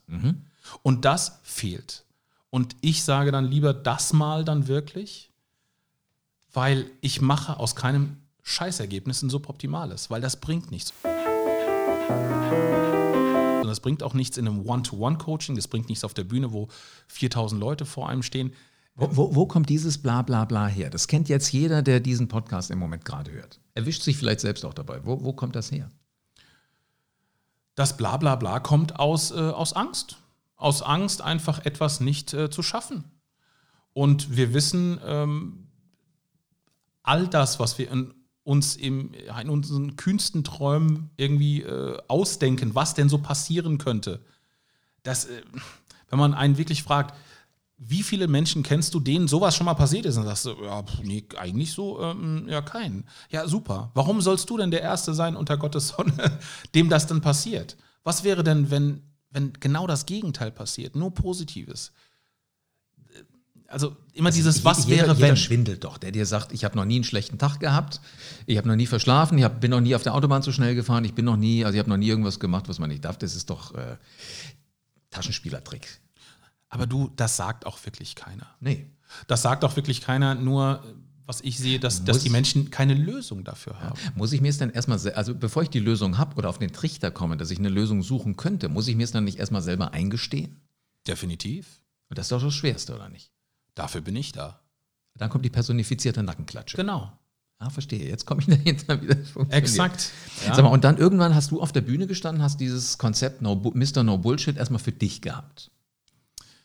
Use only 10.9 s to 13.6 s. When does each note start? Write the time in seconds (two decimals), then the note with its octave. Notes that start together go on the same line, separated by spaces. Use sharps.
11.04 E4
11.26 A4
11.46 E4
11.67 G4
11.87 E4
12.09 B2
12.30 D#4
12.51 E3
12.72 D#4
12.92 G4
13.13 C4
13.34 E4